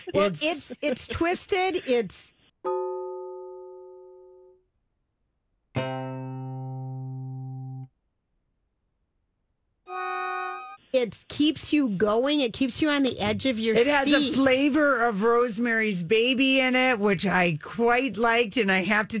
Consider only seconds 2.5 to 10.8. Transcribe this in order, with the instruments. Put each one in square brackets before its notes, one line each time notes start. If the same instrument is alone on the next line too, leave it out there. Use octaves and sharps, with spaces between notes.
[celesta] F#4 C5 A5 D#6
[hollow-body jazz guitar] C3 C4
[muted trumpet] F#4 [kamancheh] G5 D#6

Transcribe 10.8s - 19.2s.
it keeps you going. It keeps you on the edge of your seat. It has seat. a flavor of Rosemary's Baby in it, which I quite liked, and I have to